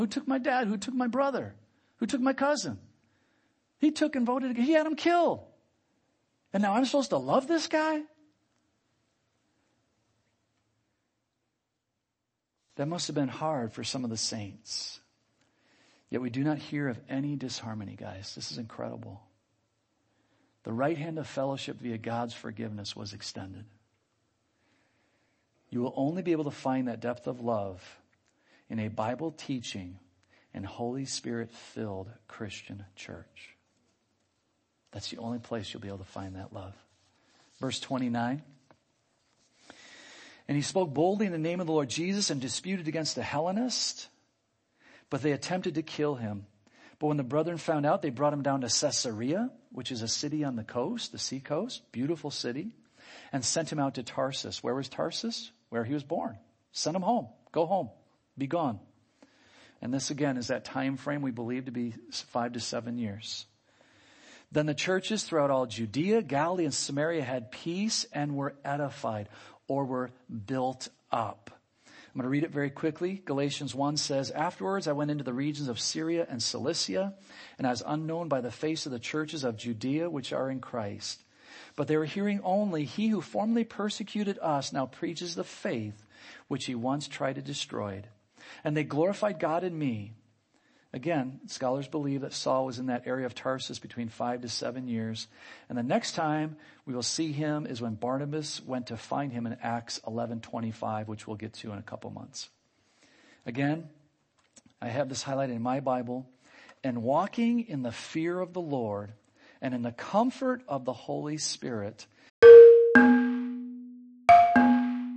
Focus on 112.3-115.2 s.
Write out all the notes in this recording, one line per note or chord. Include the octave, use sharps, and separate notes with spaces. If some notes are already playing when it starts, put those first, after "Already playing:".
A#4
B3
F5
B3